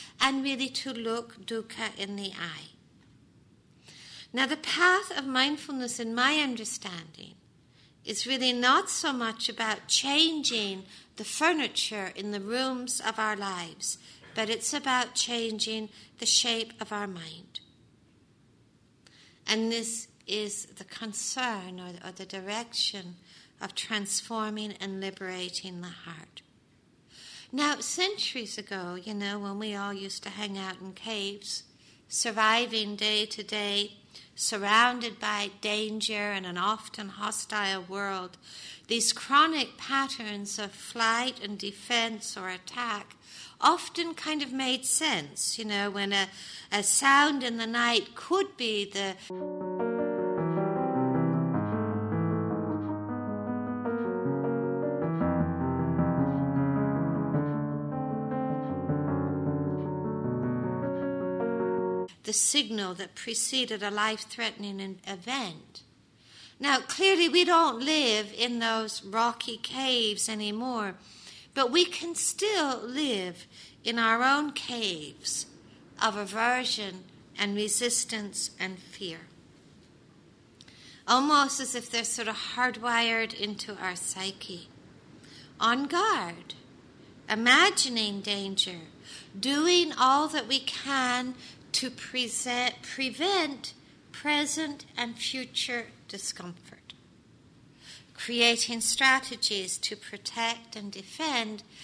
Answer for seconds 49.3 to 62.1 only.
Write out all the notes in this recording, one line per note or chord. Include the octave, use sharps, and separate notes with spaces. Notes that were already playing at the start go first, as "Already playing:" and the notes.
Already playing: F#3
D4
F#3
A#3
D4
F#3
E3
G3
C4
C3
E3
E3
G#2
A3
G#2
E3
A3
G#2
D#4
D#4
B3
G#3
B3
B3
A#3
F#3
C#3
A#3
F#3
D4
E3
F2
F2
C3
E3
F2
C#3
C#3
C#3
G#3
E3
G#3
D3
A3
A3
C4
A3
C4
D3
F#2
D3
F#2
F#2
D3
F#3
F#3
A3
B2
B2
F#3
C#4
C#4
F#3
A#3
F#3
F#3